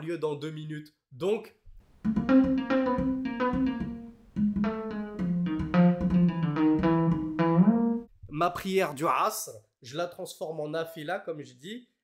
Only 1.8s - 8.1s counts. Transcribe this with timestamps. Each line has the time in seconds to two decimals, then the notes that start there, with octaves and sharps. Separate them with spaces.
2.05 A3
2.16 A#3
2.29 C4
2.44 C4
2.57 A#3
2.70 C4
2.86 B3
2.98 C4
3.25 A#3
3.40 B3
3.53 C4
3.66 A#3
3.80 A#3
4.36 G#3
4.56 G#3
4.64 A3
4.90 G#3
5.19 F3
5.46 D#3
5.59 D#3
5.74 F3
6.01 F3
6.10 F#3
6.14 F3
6.28 E3
6.42 D3
6.56 D#3
6.79 D#3
6.83 E3
7.11 D#3
7.39 E3
7.66 A#3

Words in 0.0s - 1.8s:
lieu dans deux minutes. Donc,